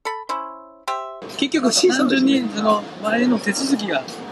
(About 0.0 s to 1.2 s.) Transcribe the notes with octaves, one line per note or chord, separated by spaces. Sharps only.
A4 B5
C#4 E4 C5
G4 C5 E5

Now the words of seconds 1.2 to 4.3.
結局審査単にその前の手続きが